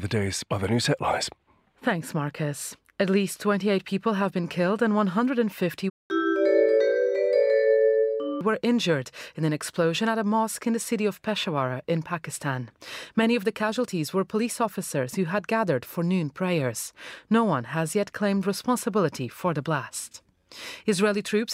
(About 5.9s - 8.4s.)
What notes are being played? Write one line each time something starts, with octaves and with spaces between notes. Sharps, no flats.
E4 G4
D5
A4 C#5
C#5
G4 B4
B4 D5
A4 C#5
A4 C#5
D4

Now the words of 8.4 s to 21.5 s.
were injured in an explosion at a mosque in the city of Peshawar in Pakistan. Many of the casualties were police officers who had gathered for noon prayers. No one has yet claimed responsibility for the blast. Israeli troops